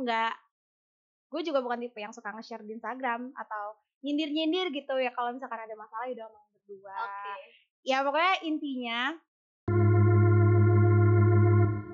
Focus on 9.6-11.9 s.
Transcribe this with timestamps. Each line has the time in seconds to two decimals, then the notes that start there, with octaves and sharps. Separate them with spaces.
9.68 G#2 F4